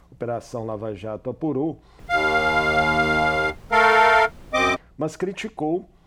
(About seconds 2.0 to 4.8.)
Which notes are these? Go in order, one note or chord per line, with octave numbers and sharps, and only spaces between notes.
D#2 F5
A3 A4 A#4 F5
F#2 C4 D#5 D6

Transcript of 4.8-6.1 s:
mas criticou